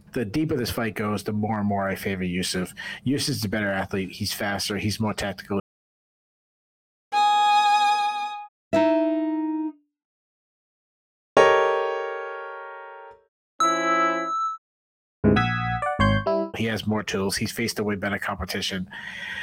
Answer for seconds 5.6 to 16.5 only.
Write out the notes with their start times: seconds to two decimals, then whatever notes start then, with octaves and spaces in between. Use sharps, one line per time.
7.12 G#5 D#6
8.73 D#4 E4 E5
11.37 G4 A4 A#4 C#5 D#5
13.60 F3 C#4 E4 E6
15.24 D2 G#2 C3 E3
15.36 A#1 F#5 D#6 E6 G#6 B6
15.82 D5 F#5
15.99 G#1 C#5 C6 G6
16.26 G3 E4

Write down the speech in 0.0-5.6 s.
the deeper this fight goes, the more and more I favor Yusuff. Yusuff's a better athlete. He's faster. He's more tactical.